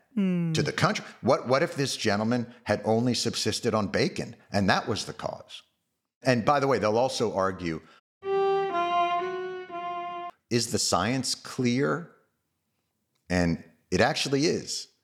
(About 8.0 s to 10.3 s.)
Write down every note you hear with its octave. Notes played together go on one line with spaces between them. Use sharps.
G4
F4
F#4
F4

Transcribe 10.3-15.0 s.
is the science clear? And it actually is.